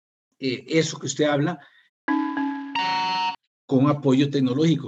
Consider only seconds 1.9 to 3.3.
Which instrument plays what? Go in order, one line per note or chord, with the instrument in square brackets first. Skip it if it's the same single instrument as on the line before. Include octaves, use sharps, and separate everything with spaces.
[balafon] C#4 D#4
C#4
[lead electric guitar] F#5 A#5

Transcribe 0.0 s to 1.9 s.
eh, eso que usted habla,